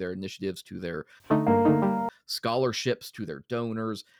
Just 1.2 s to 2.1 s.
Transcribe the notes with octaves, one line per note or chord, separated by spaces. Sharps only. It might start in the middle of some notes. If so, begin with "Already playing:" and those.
D3 A3 D#4
G2 A#3
D3 A3 D#4
G3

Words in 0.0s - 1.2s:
their initiatives, to their